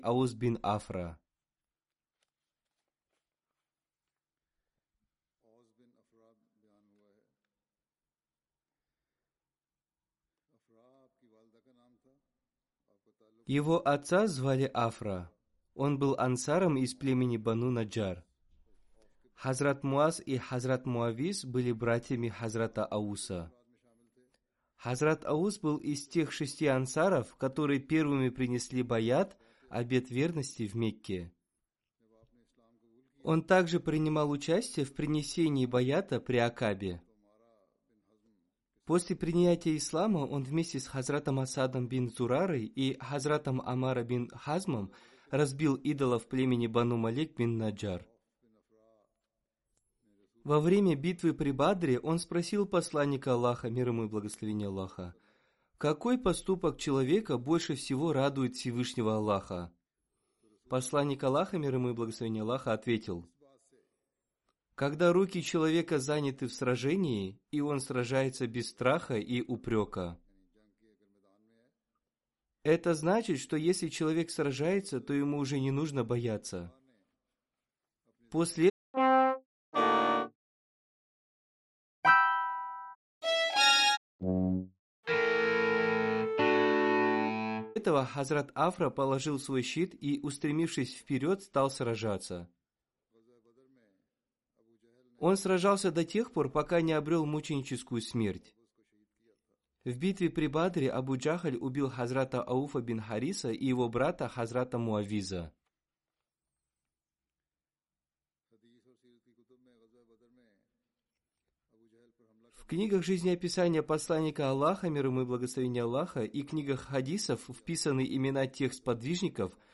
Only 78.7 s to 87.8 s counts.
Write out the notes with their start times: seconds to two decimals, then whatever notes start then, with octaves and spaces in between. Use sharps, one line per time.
78.95 C4
79.75 A2 D3 A#3 D4 D#4 F#4
82.05 G5 B5 E6 G6
83.24 E5
83.56 G#5 F6 A#6
84.22 F#2
85.09 A2 E3 A4 A#4
86.39 A2 D4 F#4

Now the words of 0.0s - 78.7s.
Аус бин Афра. Его отца звали Афра. Он был ансаром из племени Бану Наджар. Хазрат Муаз и Хазрат Муавис были братьями Хазрата Ауса. Хазрат Аус был из тех шести ансаров, которые первыми принесли баят, обет верности в Мекке. Он также принимал участие в принесении баята при Акабе. После принятия ислама он вместе с Хазратом Асадом бин Зурарой и Хазратом Амара бин Хазмом разбил идолов племени Бану Малик бин Наджар. Во время битвы при Бадре он спросил посланника Аллаха, мир ему и благословение Аллаха, какой поступок человека больше всего радует Всевышнего Аллаха? Посланник Аллаха, мир ему и благословение Аллаха, ответил, когда руки человека заняты в сражении, и он сражается без страха и упрека. Это значит, что если человек сражается, то ему уже не нужно бояться. После